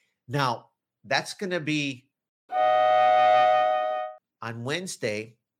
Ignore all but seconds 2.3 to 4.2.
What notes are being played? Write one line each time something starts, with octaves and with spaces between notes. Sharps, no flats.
D#5 F#5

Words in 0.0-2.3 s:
Now, that's going to be